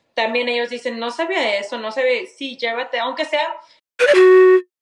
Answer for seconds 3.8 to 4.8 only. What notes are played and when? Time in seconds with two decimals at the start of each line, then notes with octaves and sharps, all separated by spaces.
4.00 B4
4.07 D5
4.15 F#4